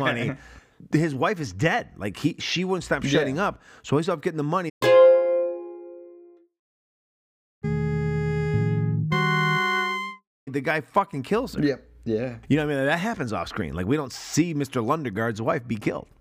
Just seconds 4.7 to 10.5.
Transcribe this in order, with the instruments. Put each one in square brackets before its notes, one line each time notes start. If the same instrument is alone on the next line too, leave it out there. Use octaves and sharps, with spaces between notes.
[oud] F4 G#4 C5
[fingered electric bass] E1 A3 [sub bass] D#3 [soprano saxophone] G#4
[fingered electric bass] A2 C#3 F3
[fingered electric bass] G3 [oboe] F#4 [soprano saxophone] C6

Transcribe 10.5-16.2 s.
The guy fucking kills her. Yep. Yeah. You know what I mean? That happens off screen. Like we don't see Mr. Lundegaard's wife be killed.